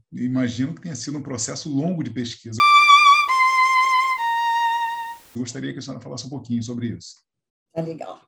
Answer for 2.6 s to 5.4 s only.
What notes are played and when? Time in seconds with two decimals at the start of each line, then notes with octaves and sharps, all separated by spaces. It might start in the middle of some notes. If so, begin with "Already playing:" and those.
Already playing: D6
3.30 C6
4.21 A#5